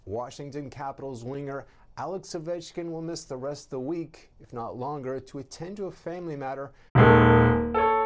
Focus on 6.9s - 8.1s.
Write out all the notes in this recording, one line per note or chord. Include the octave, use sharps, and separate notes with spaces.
D#1 D#3 G#3 A4
A4 C#5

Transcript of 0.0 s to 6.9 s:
Washington Capitals winger Alex Ovechkin will miss the rest of the week, if not longer, to attend to a family matter